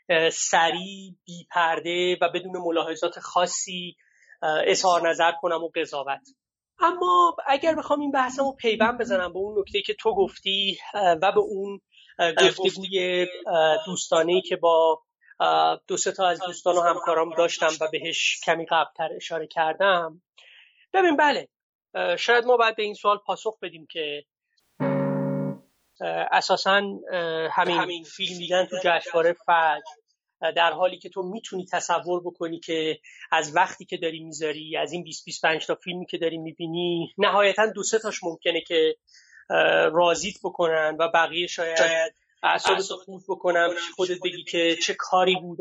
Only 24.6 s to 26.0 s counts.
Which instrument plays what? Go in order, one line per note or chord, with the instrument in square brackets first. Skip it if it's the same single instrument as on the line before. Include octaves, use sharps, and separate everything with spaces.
[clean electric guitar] D3 G3 C4 A#4 C#5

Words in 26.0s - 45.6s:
اساسا همین, همین فیلم دیدن تو جشنواره فجر در حالی که تو می‌تونی تصور بکنی که از وقتی که داری می‌ذاری از این 20 25 تا فیلمی که داری می‌بینی نهایتا دو سه تاش ممکنه که رازیت بکنن و بقیه شاید, شاید اعصابتو خوب بکنم خودت بگی که چه کاری بود